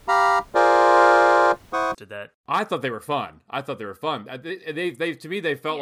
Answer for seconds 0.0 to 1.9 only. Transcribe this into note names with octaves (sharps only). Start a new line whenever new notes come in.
G4 F5 A#5 B5
F4 G#4 A#4 C5 D5
E4 C5 F#5 C#6 D#6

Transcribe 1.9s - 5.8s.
Did that? I thought they were fun. I thought they were fun. Uh, They, they, they to me, they felt Yeah.